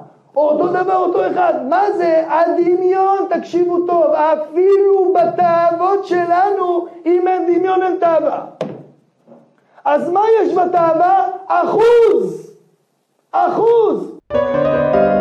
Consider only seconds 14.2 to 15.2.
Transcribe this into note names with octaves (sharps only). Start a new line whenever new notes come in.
D5
B3 B4 C#5
D3 C5 D5
D#5
B3 C5 D5
G3 D#5 F5